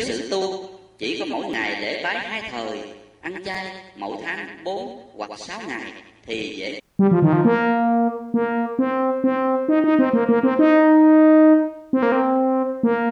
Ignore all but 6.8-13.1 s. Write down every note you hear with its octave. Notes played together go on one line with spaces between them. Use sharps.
G3
F3
D#3
F3
A#3
A#3
C4
C4
D#4
D#4
C4
A#3
A#3
C4
D#4
C4
A#3
C4
A#3